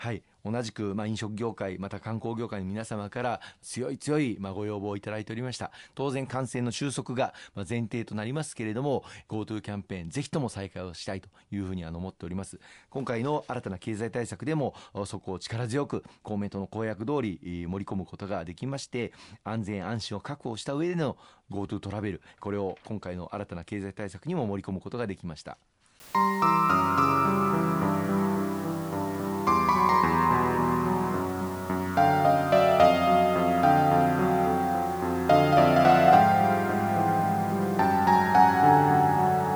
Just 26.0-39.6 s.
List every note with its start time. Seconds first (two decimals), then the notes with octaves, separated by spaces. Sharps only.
26.15 G3 A#5 C6
26.42 E3 D6 E6
26.70 F#2 D#6 F6
26.97 C#3 D6 E6
27.25 G3
27.53 E3
27.82 G2
28.09 G3
28.37 G2
28.64 E3
28.92 G2
29.19 G3
29.47 E2 C6 D6
29.69 B5 C#6
29.75 F#3
29.89 A#5 C6
30.03 E2
30.31 B2
30.58 E2
30.86 F#3
31.14 F#2
31.41 F#3
31.69 F#2
31.97 D3 F5 G5
32.24 F#2 D#5 F5
32.52 F#3 D5 E5
32.80 F2 D#5 F5
33.07 F#3
33.35 F2
33.63 D3 F5 G5
33.91 F2
34.19 F#3
34.47 F2
34.74 F3
35.02 F2
35.29 D3 D#5 F5
35.53 F5
35.57 F2 D5 E5
35.76 F5
35.85 F3 E5 F#5
36.08 F#5
36.13 G#2 F5 G5
36.41 G3
36.69 G#2
36.96 E3
37.23 G#2
37.52 G3
37.79 F#2 G5 A5
38.07 F#3 G#5 A#5
38.35 F#2 F#5 G#5
38.63 D3
38.90 F#2
39.19 F#3